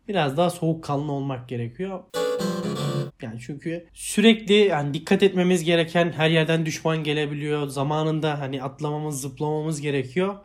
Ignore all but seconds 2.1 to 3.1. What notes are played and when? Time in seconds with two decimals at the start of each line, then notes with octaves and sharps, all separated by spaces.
2.14 A3 C#4 D4 G#4 B4
2.39 B1 G2 F3 E4 C5
2.63 F2 G#2 C#3
2.75 C#2 D3 F3 A3 A#3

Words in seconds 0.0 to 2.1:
Biraz daha soğukkanlı olmak gerekiyor.